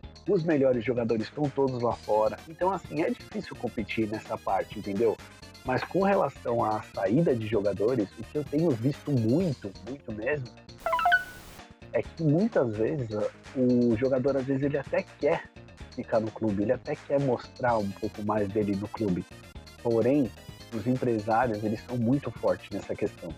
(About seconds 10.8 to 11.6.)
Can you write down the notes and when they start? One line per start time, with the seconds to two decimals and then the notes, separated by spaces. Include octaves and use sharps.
10.86 E5
10.93 B5
10.99 E6
11.05 F5
11.12 F#6